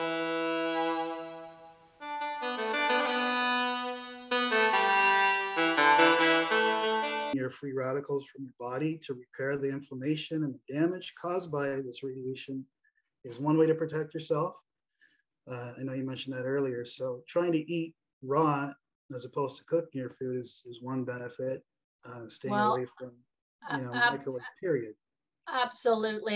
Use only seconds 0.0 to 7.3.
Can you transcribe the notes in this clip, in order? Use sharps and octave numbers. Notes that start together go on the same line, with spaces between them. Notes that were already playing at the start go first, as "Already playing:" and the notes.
Already playing: E3
D4
D4
B3
A3
D4
B3
D4
B3
B3
A3
G3
E3
D3
E3
E3
A3
A3
D4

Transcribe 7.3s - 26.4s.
your free radicals from your body to repair the inflammation and the damage caused by this radiation, is one way to protect yourself. Uh, I know you mentioned that earlier. So trying to eat raw as opposed to cooking your food is is one benefit. Uh, staying well, away from you know uh, microwave. Period. Absolutely.